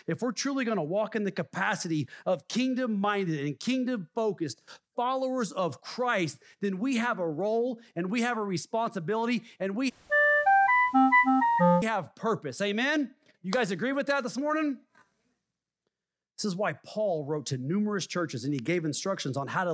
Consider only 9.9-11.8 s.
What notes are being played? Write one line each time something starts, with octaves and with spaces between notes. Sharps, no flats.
D5
G5
B5
C4
B5
C4
A#5
F3